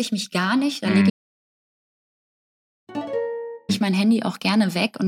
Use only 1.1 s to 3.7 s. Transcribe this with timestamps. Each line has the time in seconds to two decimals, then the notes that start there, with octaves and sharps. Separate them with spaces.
2.89 F#4
2.95 D4
3.01 E5
3.07 C#5
3.13 A#4